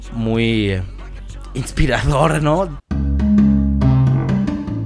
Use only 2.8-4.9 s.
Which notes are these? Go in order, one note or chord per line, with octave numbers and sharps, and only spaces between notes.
C#2
G#3
C#2
C3
F#1
G3
D4
A1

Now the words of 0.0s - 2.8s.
muy eh, inspirador, ¿no?